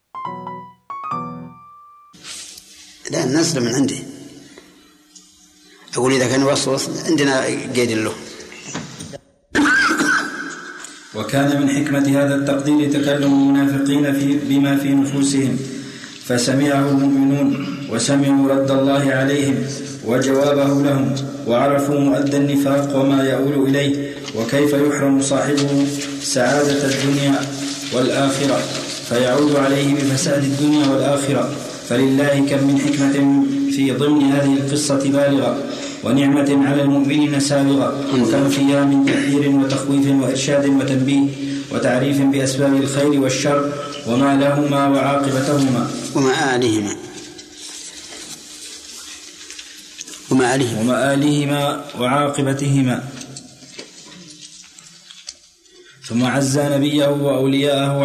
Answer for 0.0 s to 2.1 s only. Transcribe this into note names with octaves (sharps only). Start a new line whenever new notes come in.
C6
E2 B2 F#3 B5
B5
C#6
D#6
E2 B2 F#3 D6